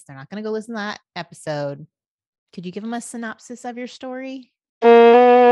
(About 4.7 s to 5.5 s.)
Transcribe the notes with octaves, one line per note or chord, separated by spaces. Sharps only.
A#3
B3